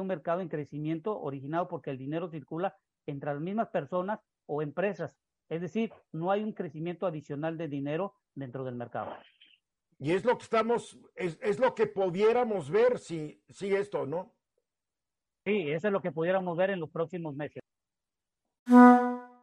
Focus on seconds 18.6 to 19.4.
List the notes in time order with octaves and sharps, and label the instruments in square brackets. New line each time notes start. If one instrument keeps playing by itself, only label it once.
[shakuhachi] B3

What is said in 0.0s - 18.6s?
un mercado en crecimiento originado porque el dinero circula entre las mismas personas o empresas. Es decir, no hay un crecimiento adicional de dinero dentro del mercado. Y es lo que estamos, es, es lo que pudiéramos ver si, si esto, ¿no? Sí, eso es lo que pudiéramos ver en los próximos meses.